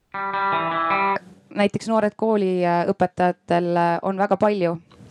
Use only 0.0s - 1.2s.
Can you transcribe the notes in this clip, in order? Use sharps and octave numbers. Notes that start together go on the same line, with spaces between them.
G3
G3
E3
E3
G3